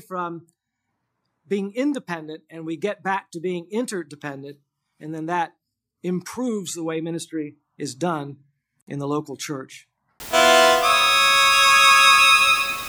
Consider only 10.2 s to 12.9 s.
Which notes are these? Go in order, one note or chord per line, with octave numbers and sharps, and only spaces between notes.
B3 E4 F4
C#5 D#6 E6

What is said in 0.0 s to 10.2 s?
from being independent and we get back to being interdependent. And then that improves the way ministry is done in the local church.